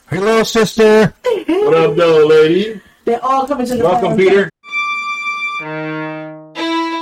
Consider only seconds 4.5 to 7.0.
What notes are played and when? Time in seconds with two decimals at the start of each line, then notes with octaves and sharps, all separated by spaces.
4.70 D6
5.64 D#3
6.57 E4